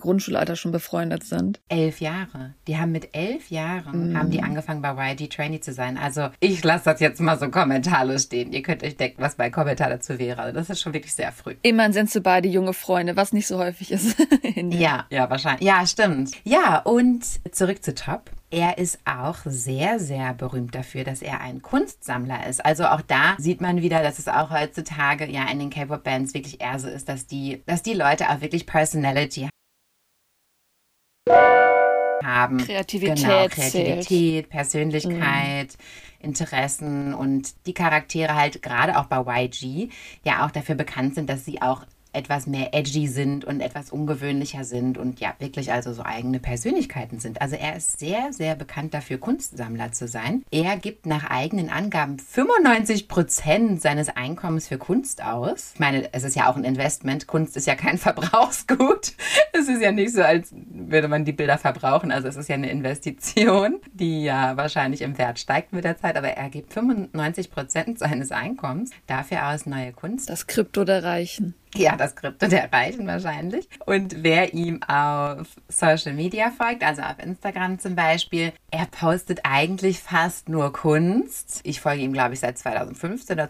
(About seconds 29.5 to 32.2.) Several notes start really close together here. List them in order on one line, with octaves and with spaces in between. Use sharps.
B4 F5 F#5 D5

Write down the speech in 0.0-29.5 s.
Grundschulalter schon befreundet sind. Elf Jahre. Die haben mit elf Jahren mm. haben die angefangen bei YG Trainee zu sein. Also ich lasse das jetzt mal so kommentarlos stehen. Ihr könnt euch denken, was mein Kommentar dazu wäre. Also das ist schon wirklich sehr früh. Immerhin sind sie beide junge Freunde, was nicht so häufig ist. ja, ja, wahrscheinlich. Ja, stimmt. Ja, und zurück zu Top. Er ist auch sehr, sehr berühmt dafür, dass er ein Kunstsammler ist. Also auch da sieht man wieder, dass es auch heutzutage ja in den K-Pop-Bands wirklich eher so ist, dass die, dass die Leute auch wirklich Personality